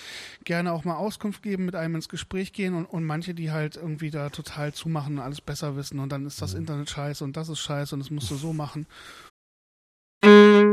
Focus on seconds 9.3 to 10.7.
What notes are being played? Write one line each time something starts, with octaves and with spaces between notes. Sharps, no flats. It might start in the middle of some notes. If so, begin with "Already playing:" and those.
G#3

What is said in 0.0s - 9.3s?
gerne auch mal Auskunft geben, mit einem ins Gespräch gehen und, und manche, die halt irgendwie da total zumachen und alles besser wissen und dann ist das mhm. Internet scheiße und das ist scheiße und das musst du so machen.